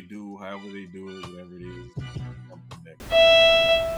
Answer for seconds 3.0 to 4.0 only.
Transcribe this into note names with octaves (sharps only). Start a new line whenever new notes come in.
E5